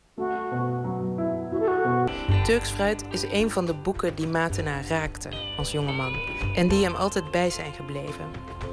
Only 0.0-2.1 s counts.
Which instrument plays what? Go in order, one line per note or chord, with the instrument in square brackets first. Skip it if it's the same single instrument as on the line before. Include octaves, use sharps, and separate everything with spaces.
[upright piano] A3 [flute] F#4
[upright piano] B2
F#3
E4
[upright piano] E4 [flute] F#4
[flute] A4
F#4
[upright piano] B2